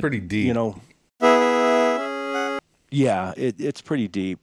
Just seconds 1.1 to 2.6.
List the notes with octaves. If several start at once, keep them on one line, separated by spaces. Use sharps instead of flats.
B3 E4 G#4 E5
E5
C#4 G#4
F#5